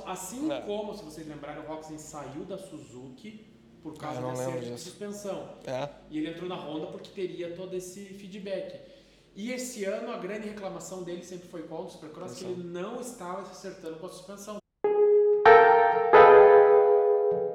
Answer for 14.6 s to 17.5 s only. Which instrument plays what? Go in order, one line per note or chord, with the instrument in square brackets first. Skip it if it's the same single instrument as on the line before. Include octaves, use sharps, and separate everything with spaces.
[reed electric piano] G#4
A4 A#4 F5 G5 A#5
G#4 A4 B4 D#5 F5 G5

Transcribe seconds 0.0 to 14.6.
Assim É. como, se vocês lembrarem, o Roxen saiu da Suzuki por causa Ah, da série de suspensão. É. E ele entrou na Honda porque teria todo esse feedback. E esse ano a grande reclamação dele sempre foi qual do Supercross? Que ele não estava se acertando com a suspensão.